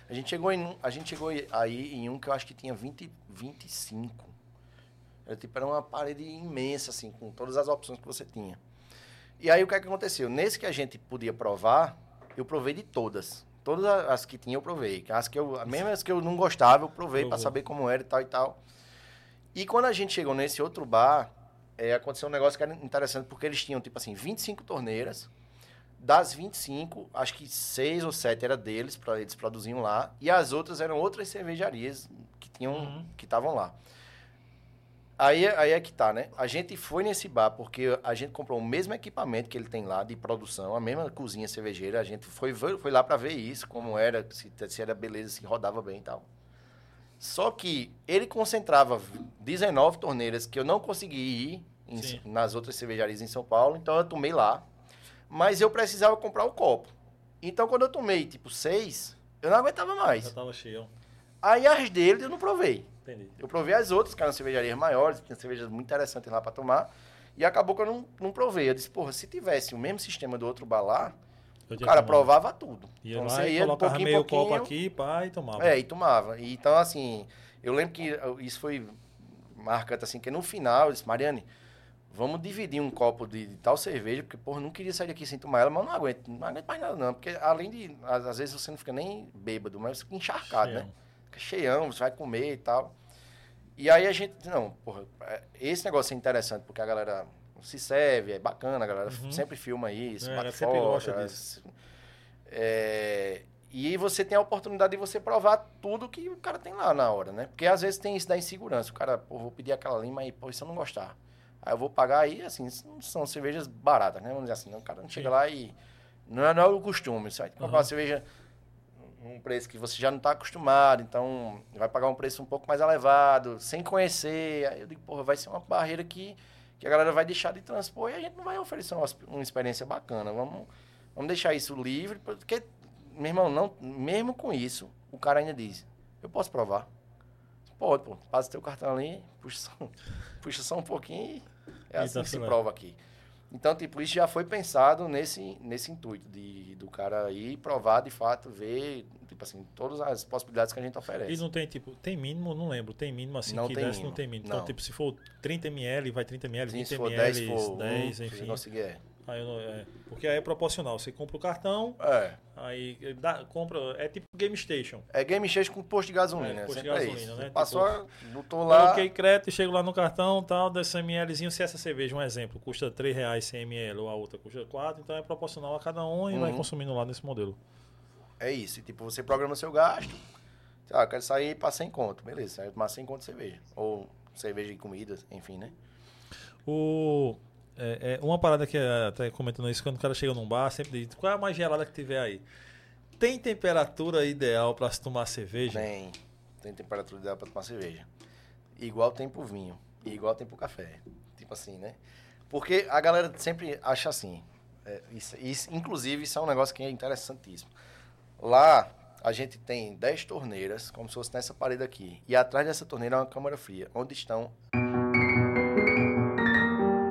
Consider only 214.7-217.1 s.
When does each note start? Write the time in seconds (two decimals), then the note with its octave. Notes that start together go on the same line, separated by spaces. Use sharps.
214.73 B2 D7
214.94 B2
215.14 B2 C#7
215.21 C7
215.29 C#7
215.35 B2
215.56 B3 C7
215.76 G#3 C7
215.87 C#7
215.97 B2 D7
216.17 B2
216.38 A#3 A#6
216.46 A6
216.54 A#3 A#6
216.79 G3